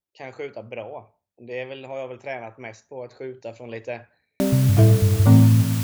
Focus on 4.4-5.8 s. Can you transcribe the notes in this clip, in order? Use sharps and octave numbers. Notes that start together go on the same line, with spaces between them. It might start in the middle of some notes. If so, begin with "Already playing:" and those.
Already playing: G3 C4 G4 D5
C3
G2
A2 G3 E4 A4 E5
G2
G2
A2 E3 A3 C4